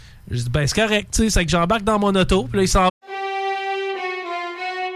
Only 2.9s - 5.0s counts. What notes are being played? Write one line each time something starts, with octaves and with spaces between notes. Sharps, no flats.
G4
F#4
F4
F#4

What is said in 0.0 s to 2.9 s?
je dis ben c'est correct, tu sais, c'est que j'embarque dans mon auto, puis là il s'en